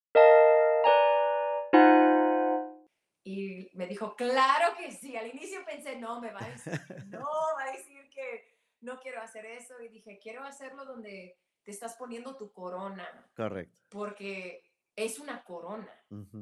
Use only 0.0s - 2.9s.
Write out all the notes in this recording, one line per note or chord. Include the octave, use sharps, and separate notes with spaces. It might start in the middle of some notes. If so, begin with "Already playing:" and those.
A#4 D#5 F5 A5
B4 D5 G#5 A#5
D#4 F4 C5 F#5 G#5 B5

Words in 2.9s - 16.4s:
Y me dijo, claro que sí. Al inicio pensé, no, me va a decir, no, va a decir que no quiero hacer eso. Y dije, quiero hacerlo donde te estás poniendo tu corona. Correcto. Porque es una corona.